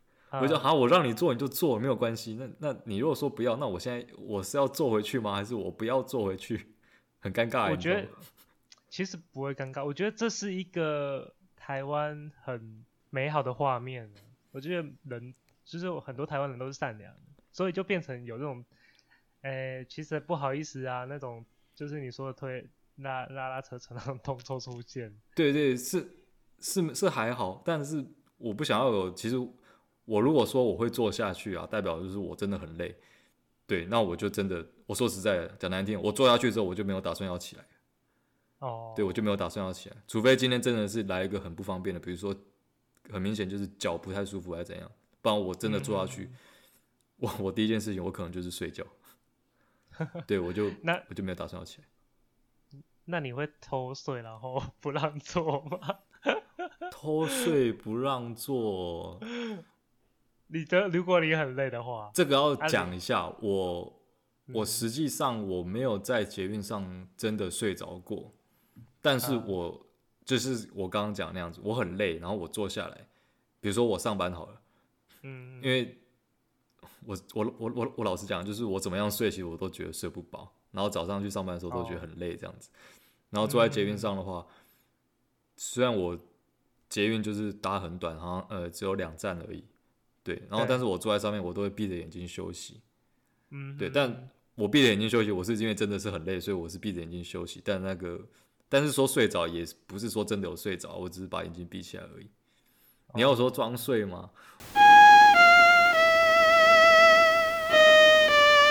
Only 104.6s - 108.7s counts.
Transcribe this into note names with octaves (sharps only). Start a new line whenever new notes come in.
G#5
F5
E5
D#5
D5